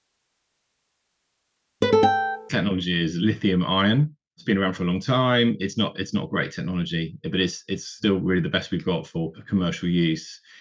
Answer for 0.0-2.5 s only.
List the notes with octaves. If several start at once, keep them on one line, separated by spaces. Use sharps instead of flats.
B4
A4
G5